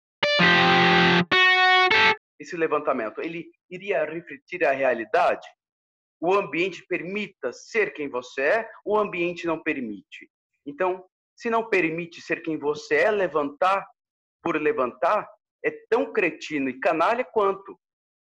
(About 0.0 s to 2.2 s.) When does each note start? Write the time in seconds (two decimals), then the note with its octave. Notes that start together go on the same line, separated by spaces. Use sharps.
0.24 D5
0.39 F3 G4
1.33 F#4
1.92 G4 A4